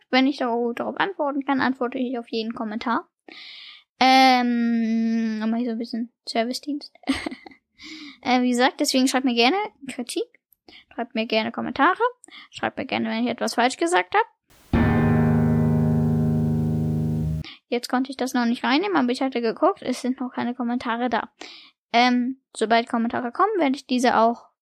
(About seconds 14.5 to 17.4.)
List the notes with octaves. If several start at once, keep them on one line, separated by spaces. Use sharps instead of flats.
D#2 G#2 B2